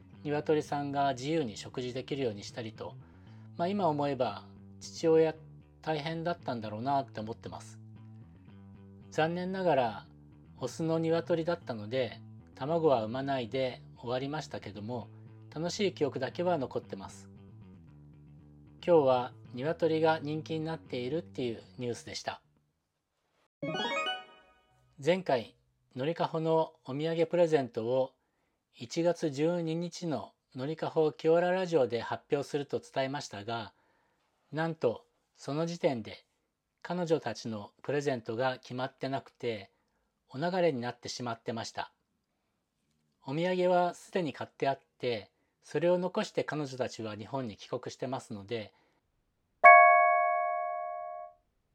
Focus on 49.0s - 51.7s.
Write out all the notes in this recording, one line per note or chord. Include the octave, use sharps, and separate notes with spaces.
D#5 F5 C#6 G#6 C#7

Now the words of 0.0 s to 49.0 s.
鶏さんが自由に食事できるようにしたりと、まあ、今思えば父親大変だったんだろうなって思ってます。残念ながらオスの鶏だったので卵は産まないで終わりましたけども楽しい記憶だけは残ってます。今日は鶏が人気になっているっていうニュースでした。前回のりかほのお土産プレゼントを 1月12日ののりかほキオララジオで発表すると伝えましたが なんとその時点で彼女たちのプレゼントが決まってなくてお流れになってしまってましたお土産はすでに買ってあって、それを残して彼女たちは日本に帰国してますので、